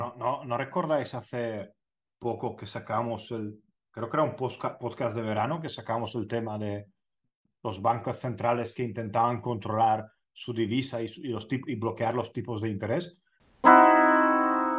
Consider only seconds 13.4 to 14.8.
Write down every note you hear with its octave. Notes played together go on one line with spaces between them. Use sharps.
C4 D#4 E4 F#4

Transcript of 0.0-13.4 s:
No, no, ¿no recordáis hace poco que sacamos el, creo que era un podcast de verano, que sacamos el tema de los bancos centrales que intentaban controlar su divisa y, los y bloquear los tipos de interés?